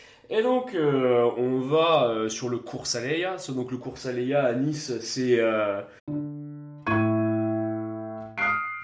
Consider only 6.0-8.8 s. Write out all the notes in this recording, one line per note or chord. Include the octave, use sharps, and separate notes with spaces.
D3
A2 E4 C#6 G#6 D#7
D#6 F6 F#6 C7 D7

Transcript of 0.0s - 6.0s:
Et donc, euh, on va euh, sur le cours Aleia. Donc, le cours Aleia à Nice, c'est euh,